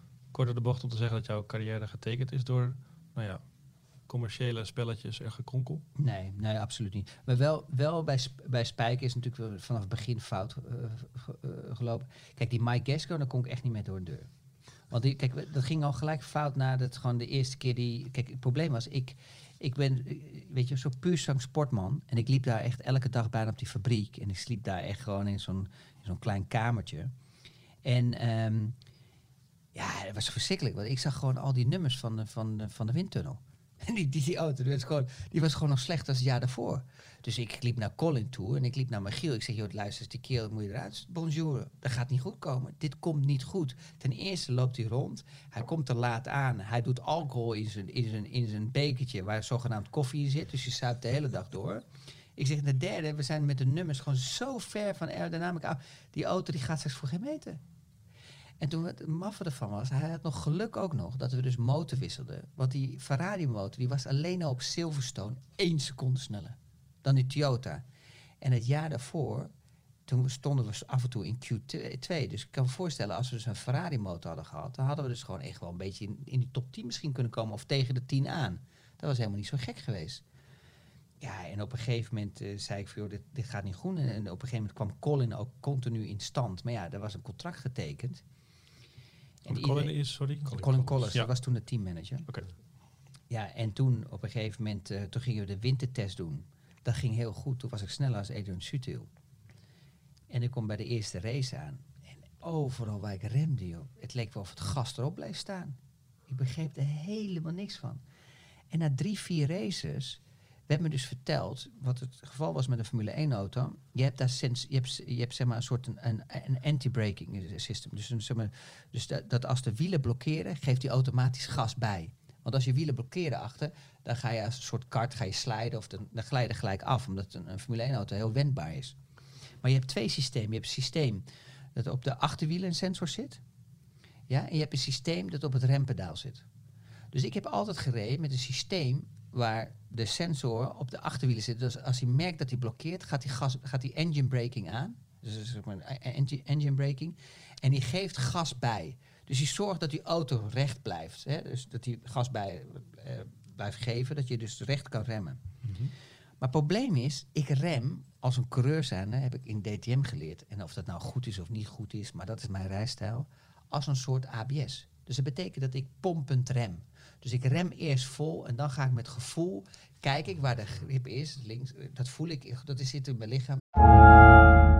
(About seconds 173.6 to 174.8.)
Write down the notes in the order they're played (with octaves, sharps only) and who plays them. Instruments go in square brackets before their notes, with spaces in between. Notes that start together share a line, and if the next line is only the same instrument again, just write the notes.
[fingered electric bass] G1 D#2 [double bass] A2 [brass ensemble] F5 [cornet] G#5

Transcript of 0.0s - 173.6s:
kort door de bocht om te zeggen dat jouw carrière getekend is door nou ja, commerciële spelletjes en gekronkel? Nee, nee, absoluut niet. Maar wel, wel bij, bij Spijker is natuurlijk vanaf het begin fout eh, eh, gelopen. Kijk, die Mike Gasco, daar kon ik echt niet mee door de deur. Want die, kijk, dat ging al gelijk fout nadat gewoon de eerste keer die... Kijk, het probleem was, ik, ik ben, weet je, zo puur zo'n sportman. En ik liep daar echt elke dag bijna op die fabriek. En ik sliep daar echt gewoon in zo'n zo'n klein kamertje. En ehm, ja, het was verschrikkelijk. Want ik zag gewoon al die nummers van de, van van de windtunnel. En die, die, auto die was, gewoon, die was gewoon nog slechter als het jaar daarvoor. Dus ik liep naar Colin toe en ik liep naar Michiel. Ik zeg, joh, luister die kerel moet je eruit. Bonjour, dat gaat niet goed komen. Dit komt niet goed. Ten eerste loopt hij rond. Hij komt te laat aan. Hij doet alcohol in zijn, in zijn, in zijn bekertje waar zogenaamd koffie in zit. Dus je zuipt de hele dag door. Ik zeg, de derde, we zijn met de nummers gewoon zo ver van aerodynamic af. Die auto die gaat straks voor geen meter. En toen het maffe ervan was, hij had nog geluk ook nog dat we dus motor wisselden. Want die Ferrari motor die was alleen al op Silverstone één seconde sneller dan die Toyota. En het jaar daarvoor, toen stonden we af en toe in Q2. Dus ik kan me voorstellen, als we dus een Ferrari motor hadden gehad, dan hadden we dus gewoon echt wel een beetje in, in die top 10 misschien kunnen komen. Of tegen de 10 aan. Dat was helemaal niet zo gek geweest. Ja, en op een gegeven moment eh, zei ik van, dit, dit gaat niet goed. En, en op een gegeven moment kwam Colin ook continu in stand. Maar ja, er was een contract getekend. En Colin iedereen- is, sorry? Colin Collins, Ja. dat was toen de teammanager. Oké. Ja, en toen op een gegeven moment, eh, toen gingen we de wintertest doen. Dat ging heel goed. Toen was ik sneller als Adrian Sutil. En ik kom bij de eerste race aan. En overal waar ik remde, joh. Het leek wel of het gas erop bleef staan. Ik begreep er helemaal niks van. En na drie, vier races werd me dus verteld wat het geval was met een Formule 1 auto. Je hebt daar sens, je hebt, je hebt zeg maar een soort een, een, anti-braking system. Dus, een, zeg maar, dus dat, als de wielen blokkeren, geeft hij automatisch gas bij. Want als je wielen blokkeren achter, dan ga je als een soort kart ga je slijden of dan, dan glij je er gelijk af, omdat een, Formule 1 auto heel wendbaar is. Maar je hebt twee systemen. Je hebt een systeem dat op de achterwielen een sensor zit. Ja, en je hebt een systeem dat op het rempedaal zit. Dus ik heb altijd gereden met een systeem waar de sensor op de achterwielen zit. Dus als hij merkt dat hij blokkeert, gaat hij, gas, gaat hij engine braking aan. Dus zeg maar engine, braking. En die geeft gas bij. Dus die zorgt dat die auto recht blijft. Hè? Dus dat hij gas bij, eh, blijft geven, dat je dus recht kan remmen. Maar het probleem is, ik rem als een coureur zijnde, heb ik in DTM geleerd. En of dat nou goed is of niet goed is, maar dat is mijn rijstijl. Als een soort ABS. Dus dat betekent dat ik pompend rem. Dus ik rem eerst vol en dan ga ik met gevoel, kijk ik waar de grip is, links, dat voel ik, dat zit in mijn lichaam.